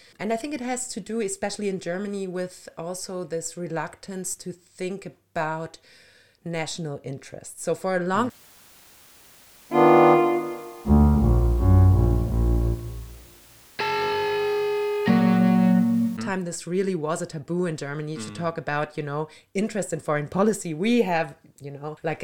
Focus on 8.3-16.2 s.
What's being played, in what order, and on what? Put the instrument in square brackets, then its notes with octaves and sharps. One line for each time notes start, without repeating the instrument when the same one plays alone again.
[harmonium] D#3 B3 D4 [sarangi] F4
[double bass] D2
A#1
F#2
A#1
A#1
[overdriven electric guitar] G#4 A5
[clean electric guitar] A#2 A#3 [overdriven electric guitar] F#3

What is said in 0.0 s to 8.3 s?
And I think it has to do, especially in Germany, with also this reluctance to think about national interests. So for a long